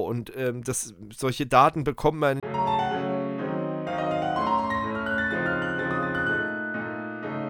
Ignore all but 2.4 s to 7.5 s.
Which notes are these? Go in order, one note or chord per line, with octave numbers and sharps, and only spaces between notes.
C#3 F#3 A3 C#4
A#5
A5
F#5
C#3 F#3 A3 C#4
D#3 F#3 C4 D#4
D#3 F#3 C4 D#4 F5
D#5
F5
F#5
A2 A3 C#4 C6
A#5
C6
A#6
A2 A3 C#4
F6
F#6
A6
C#3 F3 C4 D#4 A6
F6
F#6
C#3 F3 C4 D#4 A6
D#6
A6
F#6
A#2 A3 D#4 F#6
A#2 A3 D#4
C#3 A3 D#4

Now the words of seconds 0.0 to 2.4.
und ähm, das, solche Daten bekommt man